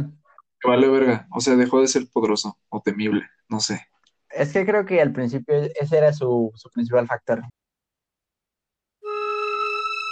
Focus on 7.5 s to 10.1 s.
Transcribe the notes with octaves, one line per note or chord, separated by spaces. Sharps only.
G#4 E6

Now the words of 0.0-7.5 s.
Vale, verga. O sea, dejó de ser poderoso o temible, no sé. Es que creo que al principio ese era su, principal factor.